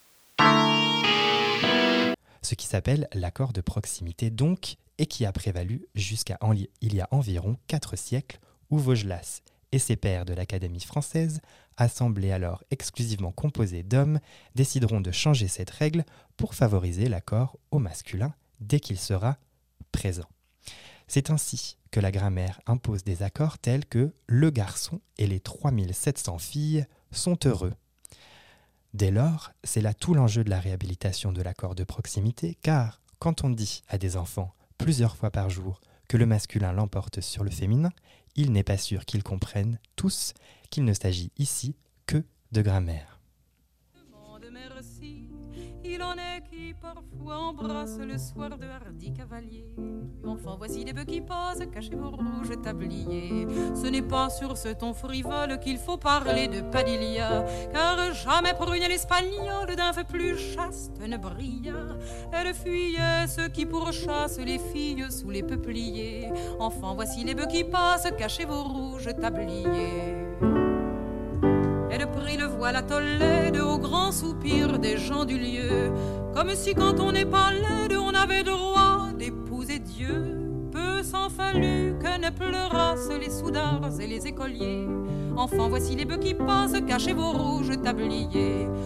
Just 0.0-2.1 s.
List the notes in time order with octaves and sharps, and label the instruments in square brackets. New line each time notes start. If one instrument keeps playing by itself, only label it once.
[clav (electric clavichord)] D3 A3 E4 [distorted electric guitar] A#4
[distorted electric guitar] A#2 [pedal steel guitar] G#4
[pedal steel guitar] G3 B3 E4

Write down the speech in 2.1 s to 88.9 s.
ce qui s'appelle l'accord de proximité donc, et qui a prévalu jusqu'à il y a environ quatre siècles, où Vaugelas et ses pairs de l'Académie française, assemblés alors exclusivement composés d'hommes, décideront de changer cette règle pour favoriser l'accord au masculin dès qu'il sera présent. C'est ainsi que la grammaire impose des accords tels que le garçon et les 3700 filles sont heureux. Dès lors, c'est là tout l'enjeu de la réhabilitation de l'accord de proximité, car quand on dit à des enfants plusieurs fois par jour que le masculin l'emporte sur le féminin, il n'est pas sûr qu'ils comprennent tous qu'il ne s'agit ici que de grammaire. Il en est qui parfois embrasse le soir de hardi cavalier. Enfin, voici des bœufs qui passent, cachez vos rouges tabliers. Ce n'est pas sur ce ton frivole qu'il faut parler de Padilla, car jamais pour une espagnole d'un feu plus chaste ne brilla. Elle fuyait ceux qui pourchassent les filles sous les peupliers. Enfin, voici les bœufs qui passent, cachez vos rouges tabliers. Prit le voile à Tolède au grand soupir des gens du lieu, comme si quand on n'est pas laide, on avait droit d'épouser Dieu. Peu peu s'en fallut que ne pleurassent les soudards et les écoliers. Enfants, voici les bœufs qui passent, cachez vos rouges tabliers.